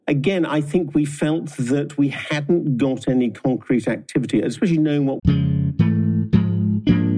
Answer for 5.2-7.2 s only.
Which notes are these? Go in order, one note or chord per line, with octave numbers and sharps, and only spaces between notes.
F2 C#3 F3 G#3
G#2 E3 A3
G#2 F3 G#3
G#2 F3 A#3 D4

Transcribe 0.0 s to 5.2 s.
Again, I think we felt that we hadn't got any concrete activity, especially knowing what